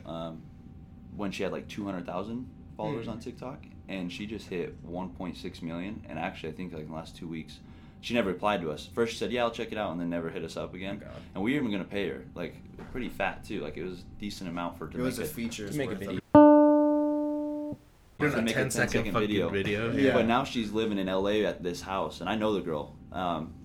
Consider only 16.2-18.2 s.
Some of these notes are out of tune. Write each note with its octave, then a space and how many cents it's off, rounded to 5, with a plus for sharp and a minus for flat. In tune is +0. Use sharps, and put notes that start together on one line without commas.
D4 +20